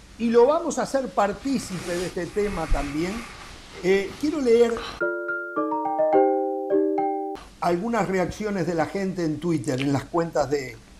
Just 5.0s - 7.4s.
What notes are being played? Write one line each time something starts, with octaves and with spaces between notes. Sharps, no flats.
F4 A4 D5 F6
F6
D#4 A4 D5 D6
A#5
G5
D#5
D#4 G4 C5 G5
D#4 G4 D5
G5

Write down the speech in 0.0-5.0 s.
y lo vamos a hacer partícipe de este tema también, eh, quiero leer